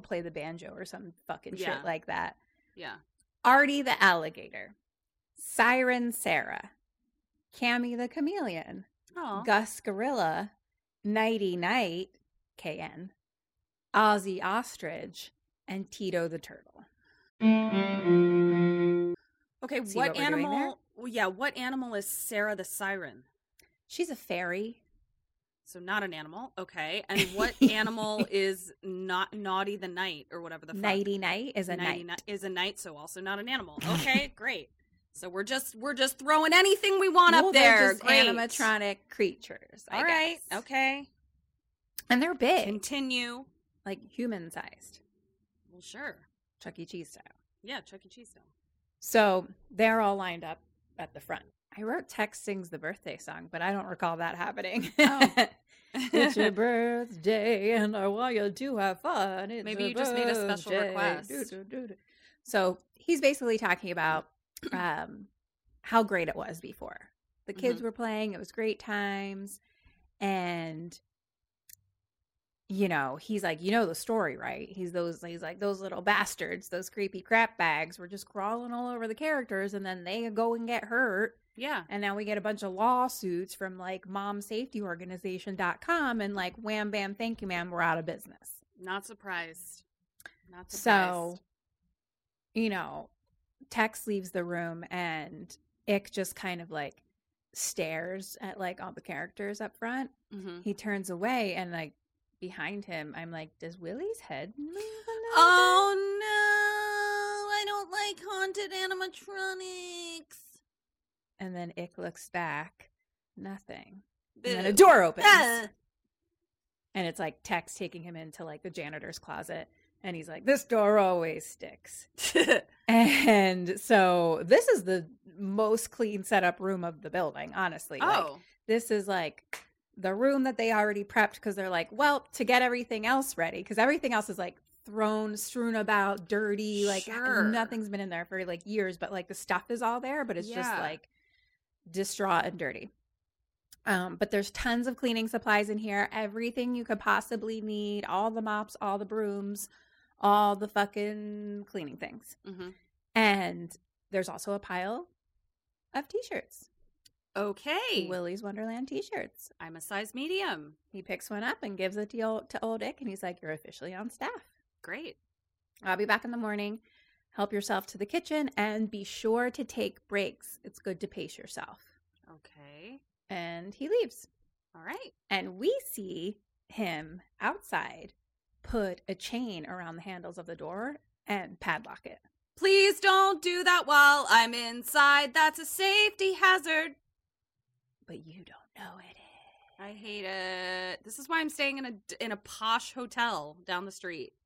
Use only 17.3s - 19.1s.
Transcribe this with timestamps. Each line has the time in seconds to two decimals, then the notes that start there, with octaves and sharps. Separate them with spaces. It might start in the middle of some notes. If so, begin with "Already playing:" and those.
17.41 A3
17.72 G3
18.03 F3
18.48 F3